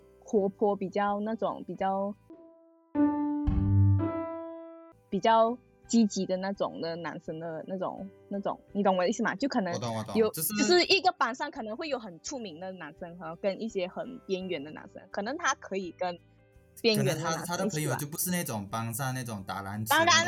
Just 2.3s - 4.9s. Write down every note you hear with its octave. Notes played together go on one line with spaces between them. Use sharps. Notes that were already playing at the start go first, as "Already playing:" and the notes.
Already playing: E4
D4
G2
E4